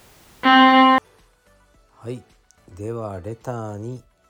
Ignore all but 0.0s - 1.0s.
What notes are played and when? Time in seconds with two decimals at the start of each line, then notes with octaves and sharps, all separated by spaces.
0.44 C4